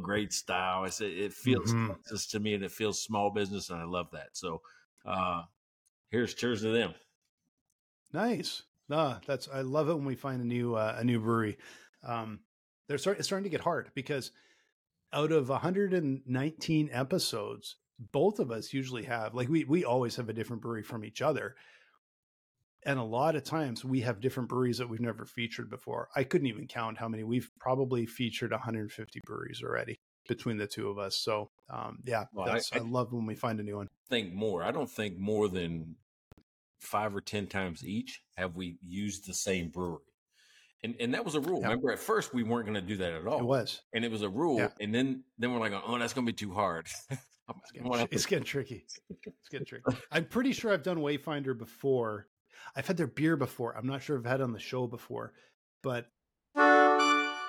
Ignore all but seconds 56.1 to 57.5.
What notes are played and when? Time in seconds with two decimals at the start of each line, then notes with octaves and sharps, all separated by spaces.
56.56 D4 F#4 A4
56.99 D6 F#6